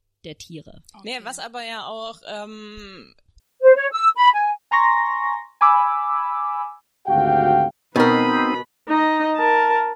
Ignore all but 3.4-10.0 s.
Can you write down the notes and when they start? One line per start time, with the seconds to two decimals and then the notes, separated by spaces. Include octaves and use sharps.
3.62 C5
3.75 C#5
3.91 E6
4.16 B5
4.33 G#5
4.71 G#5 A#5 C6 C#6 A#6
5.61 G#5 B5 D6 E6
7.07 G#1 D2 F#4 G4 F5 G5
7.96 B2 B3 C4 D#4 A#4 B4 B5
8.89 D#4 D#5
9.37 A#4 A5